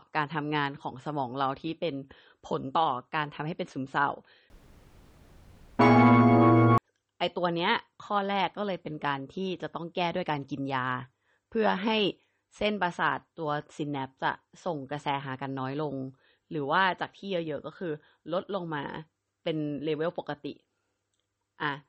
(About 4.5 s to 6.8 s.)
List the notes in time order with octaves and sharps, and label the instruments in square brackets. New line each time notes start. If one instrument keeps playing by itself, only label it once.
[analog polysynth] A#2 B3 E4 G#4 F5 C#6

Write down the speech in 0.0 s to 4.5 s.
การทำงานของสมองเราที่เป็นผลต่อการทำให้เป็นซึมเศร้า